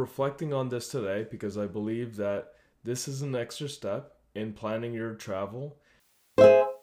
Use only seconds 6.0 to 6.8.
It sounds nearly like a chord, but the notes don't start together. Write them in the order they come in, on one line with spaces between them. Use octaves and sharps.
C5 E5 G#4